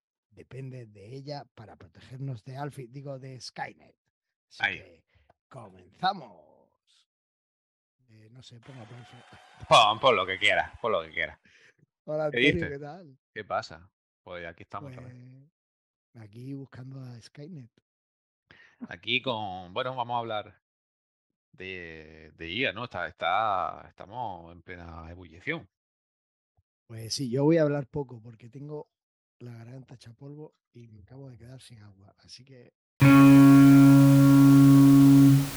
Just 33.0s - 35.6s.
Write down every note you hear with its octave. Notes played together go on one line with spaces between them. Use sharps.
C#3 C#4